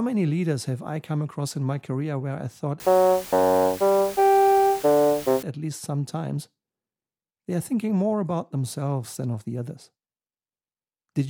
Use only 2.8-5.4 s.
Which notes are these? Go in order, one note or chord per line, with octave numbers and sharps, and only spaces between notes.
F#3
F#2
G3
G4
D3
C3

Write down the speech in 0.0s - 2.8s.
many leaders have I come across in my career where I thought